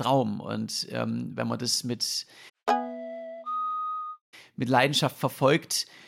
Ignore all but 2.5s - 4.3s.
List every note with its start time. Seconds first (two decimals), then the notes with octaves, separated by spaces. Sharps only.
2.68 B3 E5 F#5 G#5
3.45 D#6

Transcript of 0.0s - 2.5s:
Traum. Und wenn man das mit,